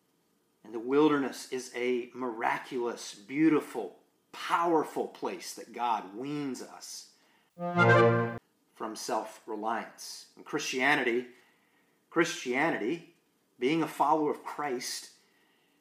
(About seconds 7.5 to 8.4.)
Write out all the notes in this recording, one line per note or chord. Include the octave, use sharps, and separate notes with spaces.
F3
A#2 F5
C5
A#2 D5
A#2